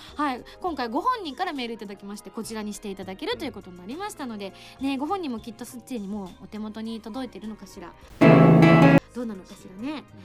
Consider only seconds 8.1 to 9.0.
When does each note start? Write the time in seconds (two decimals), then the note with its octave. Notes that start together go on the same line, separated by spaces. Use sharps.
8.21 D#2 C#3 E3 A3 E4
8.62 E4
8.82 C#4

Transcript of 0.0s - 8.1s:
はい。今回ご本人からメールいただきましてこちらにしていただけるということになりましたのでねご本人もきっとすっちにもうお手元に届いてるのかしら